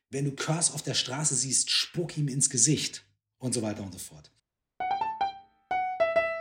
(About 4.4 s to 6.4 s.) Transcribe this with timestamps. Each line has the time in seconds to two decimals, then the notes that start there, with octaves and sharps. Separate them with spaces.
4.80 F#5
4.91 G5
5.01 A5
5.21 G5
5.71 F#5
6.00 E5
6.16 E5